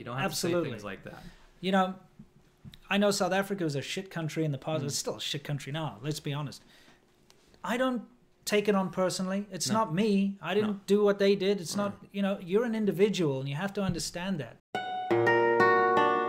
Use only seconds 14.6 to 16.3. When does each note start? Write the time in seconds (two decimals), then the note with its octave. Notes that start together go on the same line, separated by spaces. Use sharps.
14.75 F#5
15.11 A#2
15.26 A#4
15.60 F#4
15.97 D4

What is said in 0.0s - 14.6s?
You don't have Absolutely. to say things like that. You know, I know South Africa was a shit country in the Mm. past. It's still a shit country now. Let's be honest. I don't take it on personally. It's No. not me. I didn't No. do what they did. It's not, you know, you're an individual and you have to understand that.